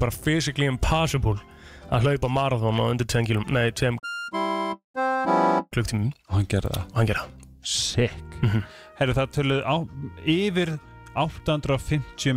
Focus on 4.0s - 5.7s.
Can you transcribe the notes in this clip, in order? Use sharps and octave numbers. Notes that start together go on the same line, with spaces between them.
F6
G3 E4 C6
C4 C5
F3 G3 B3 C#4 E4